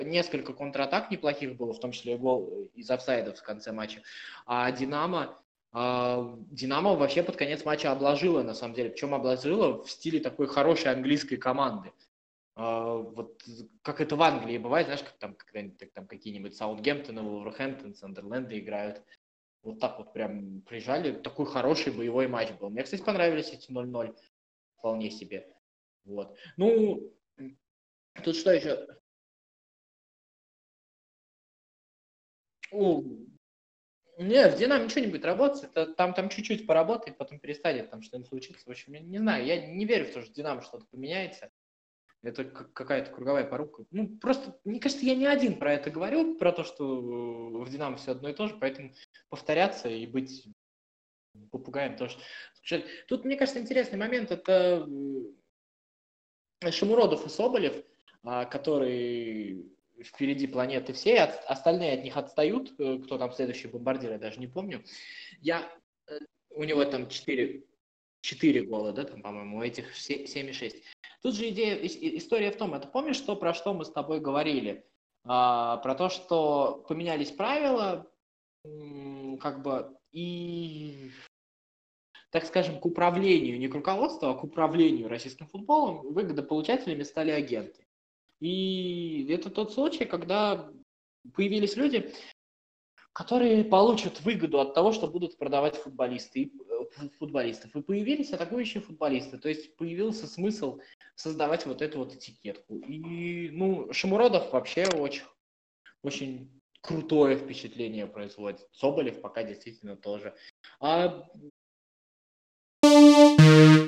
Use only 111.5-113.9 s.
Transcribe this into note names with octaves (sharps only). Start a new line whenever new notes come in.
D4
D#3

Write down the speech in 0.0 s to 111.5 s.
несколько контратак неплохих было, в том числе и гол из офсайдов в конце матча, а Динамо а, Динамо вообще под конец матча обложила, на самом деле. Причем обложила в стиле такой хорошей английской команды. А, вот как это в Англии бывает, знаешь, как там, когда там какие-нибудь Саутгемптоны, Вулверхэмптон, Сандерленды играют. Вот так вот прям приезжали. Такой хороший боевой матч был. Мне, кстати, понравились эти 0-0. Вполне себе. Вот. Ну, тут что еще? О, не, в Динамо ничего не будет работать. Там, там чуть-чуть поработает, потом перестанет там что-нибудь случится. В общем, я не знаю, я не верю в то, что Динамо что-то поменяется. Это какая-то круговая порука. Ну, просто, мне кажется, я не один про это говорю, про то, что в Динамо все одно и то же, поэтому повторяться и быть попугаем тоже. Тут, мне кажется, интересный момент, это Шамуродов и Соболев, который впереди планеты всей, от, остальные от них отстают, э, кто там следующий бомбардир, я даже не помню. Я, э, у него там 4, 4 гола, да, там, по-моему, у этих 7,6. Тут же идея, история в том, это помнишь, что, про что мы с тобой говорили? А, про то, что поменялись правила, как бы, и так скажем, к управлению, не к руководству, а к управлению российским футболом выгодополучателями стали агенты. И это тот случай, когда появились люди, которые получат выгоду от того, что будут продавать футболисты, э, футболистов. И появились атакующие футболисты. То есть появился смысл создавать вот эту вот этикетку. И, ну, Шамуродов вообще очень, очень крутое впечатление производит. Соболев пока действительно тоже. А,